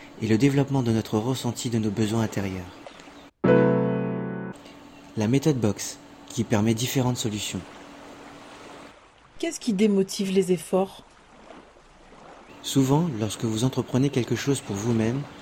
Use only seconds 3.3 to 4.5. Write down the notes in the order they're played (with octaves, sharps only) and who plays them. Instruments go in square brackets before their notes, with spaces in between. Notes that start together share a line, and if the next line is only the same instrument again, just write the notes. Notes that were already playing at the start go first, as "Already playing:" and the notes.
[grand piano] C3 F#3 A3 E4 B4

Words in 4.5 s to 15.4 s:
La méthode Box, qui permet différentes solutions. Qu'est-ce qui démotive les efforts? Souvent, lorsque vous entreprenez quelque chose pour vous-même,